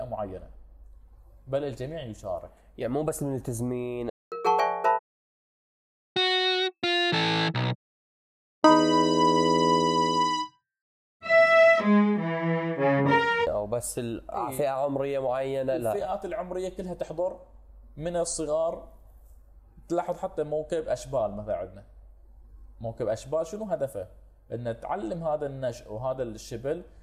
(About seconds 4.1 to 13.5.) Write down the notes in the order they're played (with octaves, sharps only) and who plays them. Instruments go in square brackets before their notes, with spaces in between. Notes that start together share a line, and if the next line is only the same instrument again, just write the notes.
[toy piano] A#4
G#4 A#4 F#5 A5 C#6
C5 D5 E5 G5 G#5 C#6
A#4 C5 E5 A5 B5
[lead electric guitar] F#4
F4
E3 A4
B1
[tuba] E2 [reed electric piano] D#4 [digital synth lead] B5
[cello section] E5
G#3
E3
C#3
A#4